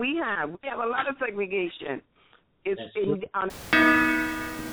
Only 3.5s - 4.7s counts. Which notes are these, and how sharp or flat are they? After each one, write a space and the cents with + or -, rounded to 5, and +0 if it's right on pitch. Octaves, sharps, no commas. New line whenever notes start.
B3 -30 D#4 +25 E5 +0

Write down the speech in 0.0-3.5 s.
we have? We have a lot of segregation. It's in, on